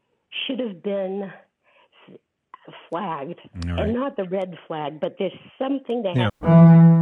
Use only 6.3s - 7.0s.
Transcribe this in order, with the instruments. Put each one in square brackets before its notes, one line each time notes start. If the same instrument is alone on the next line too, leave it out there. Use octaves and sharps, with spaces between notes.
[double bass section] E3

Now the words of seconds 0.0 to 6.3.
should have been flagged right. and not the red flag, but there's something that yeah.